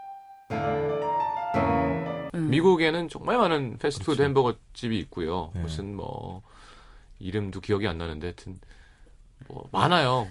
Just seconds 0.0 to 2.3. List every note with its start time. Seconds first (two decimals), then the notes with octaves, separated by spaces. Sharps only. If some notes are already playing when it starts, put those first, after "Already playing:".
Already playing: G5
0.50 E2 D3 A3 E4 F5
0.63 D5
0.89 D5
1.02 A#5
1.20 A5
1.36 F5
1.54 E2 C#3 E3 A#3 C#4 E5
2.06 D5